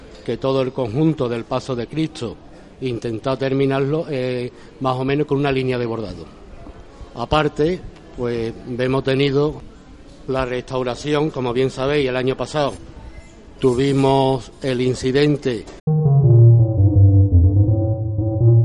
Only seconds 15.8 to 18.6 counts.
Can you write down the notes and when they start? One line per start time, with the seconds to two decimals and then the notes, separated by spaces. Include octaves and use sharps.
15.87 D#3
16.05 C#3
16.23 A#2
16.59 A2
16.77 G2
16.86 G#2
16.96 G2
17.31 F2
17.43 G2
17.56 G#2
17.68 A2
18.18 G#2
18.22 A2
18.40 A#2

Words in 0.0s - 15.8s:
que todo el conjunto del paso de Cristo intentó terminarlo eh, más o menos con una línea de bordado. Aparte, pues hemos tenido la restauración, como bien sabéis, el año pasado tuvimos el incidente